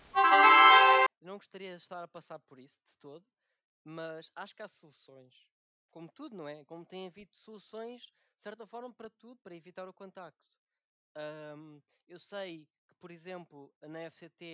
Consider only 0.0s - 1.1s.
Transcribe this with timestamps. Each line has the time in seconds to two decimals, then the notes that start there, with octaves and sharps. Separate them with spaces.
0.16 G4 C6
0.24 E4
0.31 D4 G4
0.43 E4 A4
0.70 G4 C5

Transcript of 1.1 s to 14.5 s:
não gostaria de estar a passar por isso de todo, mas acho que há soluções. Como tudo, não é? Como tem havido soluções, de certa forma, para tudo, para evitar o contacto. Hum, eu sei que, por exemplo, na FCT